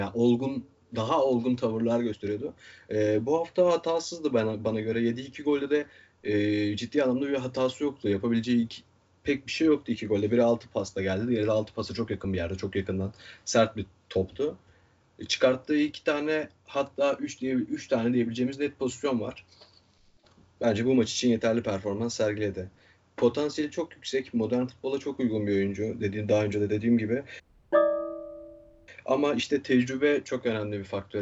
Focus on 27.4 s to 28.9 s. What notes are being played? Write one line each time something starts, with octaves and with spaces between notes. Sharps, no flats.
E4 D5 D#5 D6 D#6